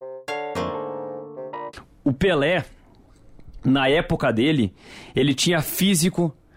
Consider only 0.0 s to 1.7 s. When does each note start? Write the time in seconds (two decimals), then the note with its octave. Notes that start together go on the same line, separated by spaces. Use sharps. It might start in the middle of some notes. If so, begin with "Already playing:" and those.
0.01 C3
0.28 D3 C#5 F5
0.55 F2 G#2 D3 A3 A#3
0.74 G#2 A4
1.36 C3
1.53 A#2 D5 A#5 B5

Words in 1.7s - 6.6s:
O Pelé, na época dele, ele tinha físico,